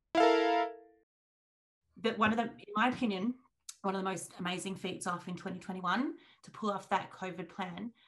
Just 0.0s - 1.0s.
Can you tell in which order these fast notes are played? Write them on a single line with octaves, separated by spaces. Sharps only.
E4 F5 A4 A#4